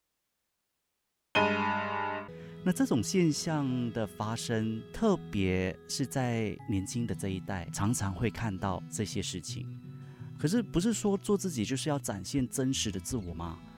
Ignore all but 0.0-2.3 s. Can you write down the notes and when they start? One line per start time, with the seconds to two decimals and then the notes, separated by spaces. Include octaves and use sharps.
1.35 G2 G#3 D#7 G7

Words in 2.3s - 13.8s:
那这种现象的发生，特别是在年轻的这一代，常常会看到这些事情。可是，不是说做自己就是要展现真实的自我吗？